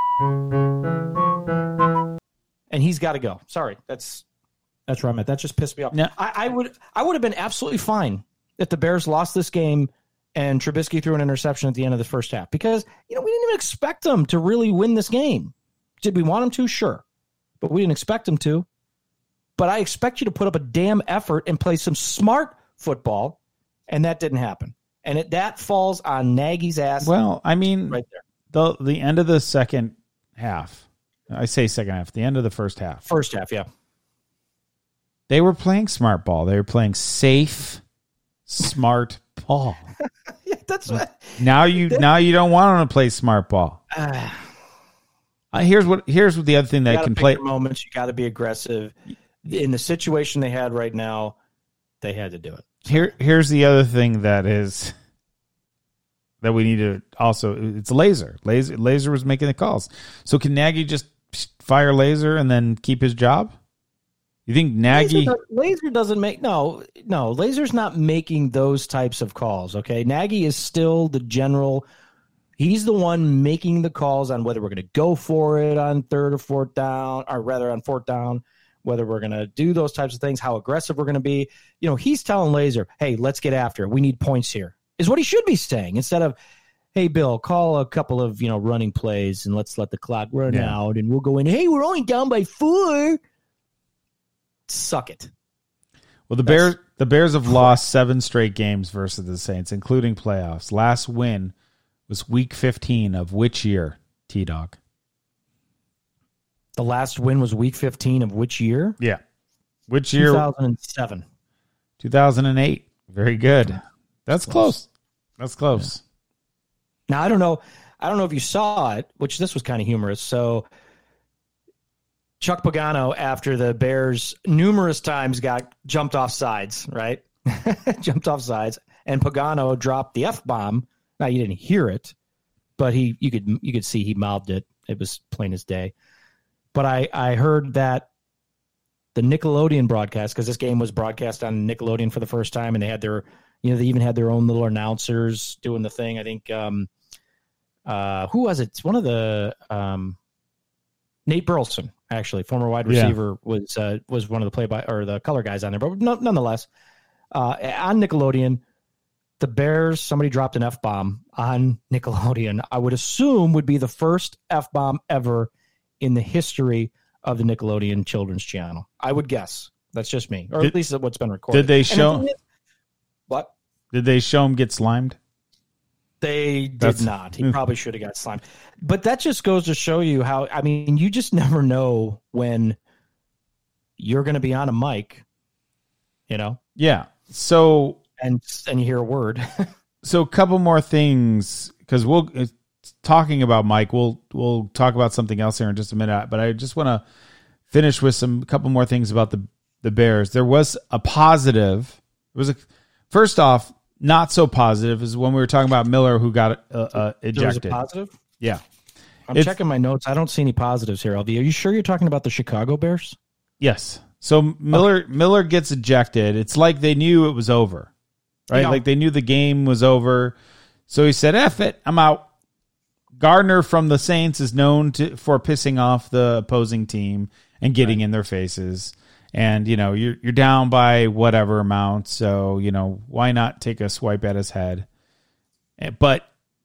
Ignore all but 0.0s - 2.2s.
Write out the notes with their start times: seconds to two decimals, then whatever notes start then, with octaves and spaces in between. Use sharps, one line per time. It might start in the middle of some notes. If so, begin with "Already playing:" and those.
Already playing: B5
0.19 C#3
0.51 C#3
0.83 E3
1.15 F3 C#6
1.47 E3
1.79 E3 C6
1.94 B5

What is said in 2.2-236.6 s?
and he's got to go. Sorry, that's that's where I'm at. That just pissed me off. Yeah. I, I would I would have been absolutely fine if the Bears lost this game and Trubisky threw an interception at the end of the first half because you know we didn't even expect them to really win this game. Did we want them to? Sure, but we didn't expect them to. But I expect you to put up a damn effort and play some smart football, and that didn't happen. And it, that falls on Nagy's ass Well, I mean right there. the the end of the second half. I say second half, the end of the first half. First half, yeah. They were playing smart ball. They were playing safe, smart ball. Yeah, that's what. Now you now you don't want them to play smart ball. Uh, Uh, here's what here's what the other thing You that can play. moments. You got to be aggressive. In the situation they had right now, they had to do it. Here here's the other thing that is that we need to also it's Lazor. Lazor Lazor was making the calls. So can Nagy just fire Lazor and then keep his job? You think Nagy Lazor, Lazor doesn't make no no. Lazor's not making those types of calls. Okay, Nagy is still the general. He's the one making the calls on whether we're going to go for it on third or fourth down, or rather on fourth down, whether we're going to do those types of things, how aggressive we're going to be. You know, he's telling Lazor, "Hey, let's get after it. We need points here. is what he should be saying instead of, "Hey, Bill, call a couple of you know running plays and let's let the clock run Yeah. out and we'll go in. Hey, we're only down by four. Suck it. Well, the That's Bears the Bears have lost seven straight games versus the Saints, including playoffs. Last win was Week 15 of which year? T Dog. The last win was Week 15 of which year? Yeah. Which year? 2007. 2008. Very good. That's close. That's close. Now I don't know. I don't know if you saw it, which this was kind of humorous. So Chuck Pagano, after the Bears numerous times got jumped off sides, right? jumped off sides, and Pagano dropped the f bomb. Now you didn't hear it, but he you could you could see he mouthed it. It was plain as day. But I I heard that the Nickelodeon broadcast because this game was broadcast on Nickelodeon for the first time, and they had their you know they even had their own little announcers doing the thing. I think um uh who was it? It's one of the um Nate Burleson actually former wide Yeah. receiver was uh was one of the play by or the color guys on there, but no, nonetheless uh on Nickelodeon. The Bears, somebody dropped an F bomb on Nickelodeon. I would assume would be the first F bomb ever in the history of the Nickelodeon Children's Channel. I would guess. That's just me, or Did- at least what's been recorded. Did they And the show thing is- what? Did they show him get slimed? They did That's- not. He probably should have got slimed. But that just goes to show you how. I mean, you just never know when you're going to be on a mic, you know, Yeah. So and and you hear a word. so a couple more things because we'll uh, talking about Mike. We'll we'll talk about something else here in just a minute. But I just want to finish with some couple more things about the the Bears. There was a positive. It was a first off not so positive is when we were talking about Miller who got uh, uh, there was a ejected. positive. Yeah. I'm It's- checking my notes. I don't see any positives here. LV, are you sure you're talking about the Chicago Bears? Yes. So Miller Miller gets ejected. It's like they knew it was over. Right? Yeah. Like they knew the game was over. So he said, F it, I'm out. Gardner from the Saints is known to for pissing off the opposing team and getting in their faces. And you know, you're you're down by whatever amount, so you know, why not take a swipe at his head? Eh, But